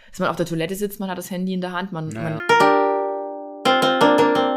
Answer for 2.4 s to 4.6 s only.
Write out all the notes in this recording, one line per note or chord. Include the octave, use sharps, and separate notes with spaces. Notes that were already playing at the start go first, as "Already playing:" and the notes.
Already playing: F4
A#4
D4 G4
C4 F4
C4 F4
A#3 D4
A#3 D4
C4